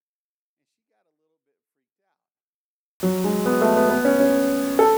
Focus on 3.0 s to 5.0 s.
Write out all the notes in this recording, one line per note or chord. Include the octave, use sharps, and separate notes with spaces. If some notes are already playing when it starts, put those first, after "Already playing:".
F#3
G#3
B3
A3
B3
B3
C#4
C#4
A4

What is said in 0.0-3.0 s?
And she got a little bit freaked out